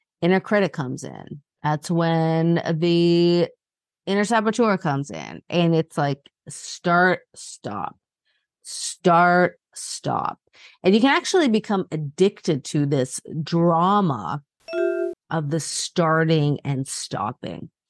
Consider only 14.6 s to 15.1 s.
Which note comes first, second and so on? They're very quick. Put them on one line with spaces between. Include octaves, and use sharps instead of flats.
E5 F4 G4